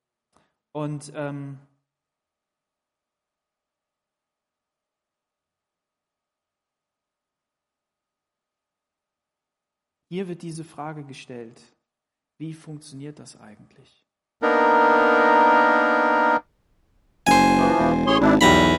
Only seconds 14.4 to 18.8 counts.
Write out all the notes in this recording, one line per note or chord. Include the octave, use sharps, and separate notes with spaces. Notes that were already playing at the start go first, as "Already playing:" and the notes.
A#3 B3 D4 D#4 A#4
F#1 C5 G#5
E3 F3
E1
A1 G#4 C#5 C6
G#1 D4 E4
B1 E2 G3 A#5 B5